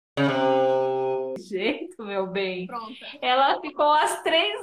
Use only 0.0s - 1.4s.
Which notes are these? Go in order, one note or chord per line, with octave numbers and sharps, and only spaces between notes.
C#3
C3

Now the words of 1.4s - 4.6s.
jeito, meu bem. Pronta. Ela ficou às três